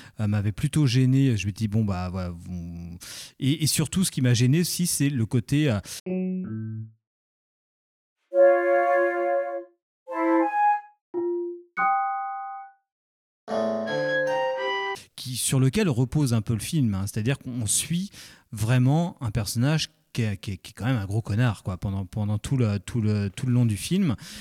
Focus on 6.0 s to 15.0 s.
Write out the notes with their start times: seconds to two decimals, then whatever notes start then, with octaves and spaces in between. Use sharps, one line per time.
6.06 F#3
6.44 A2
8.33 F4 C#5
10.09 E4 C5 A5
10.40 G#5
11.14 F4
11.77 G5 C6 D#6 F#6 C#7
13.48 E2 A2 G#3
13.88 D3 C5 G#6
14.27 G5 A#5
14.57 G4 B5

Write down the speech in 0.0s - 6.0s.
euh, m'avait plutôt gêné. Je me dis, bon, bah, voilà, et, surtout, ce qui m'a gêné aussi, c'est le côté euh,